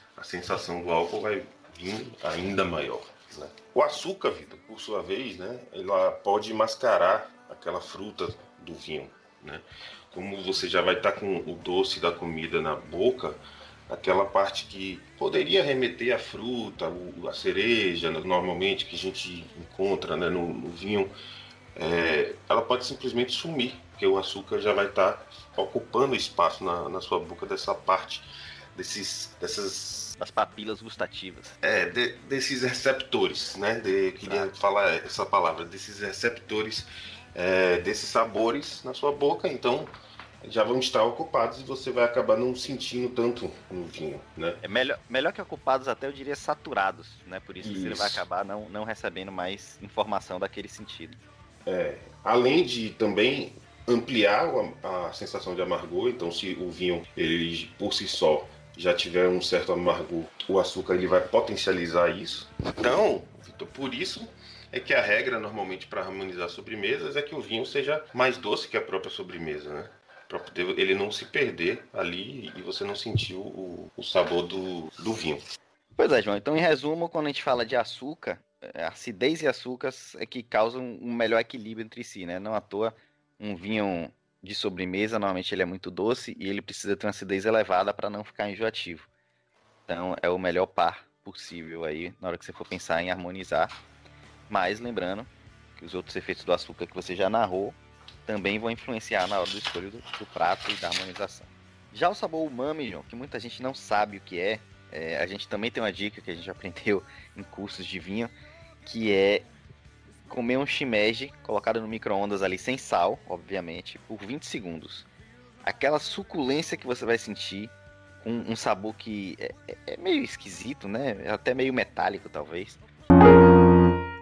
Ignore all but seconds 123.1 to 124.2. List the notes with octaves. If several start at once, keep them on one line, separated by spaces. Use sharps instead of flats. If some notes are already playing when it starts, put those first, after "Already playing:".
Already playing: F2 F3 C#4
G#4
A#4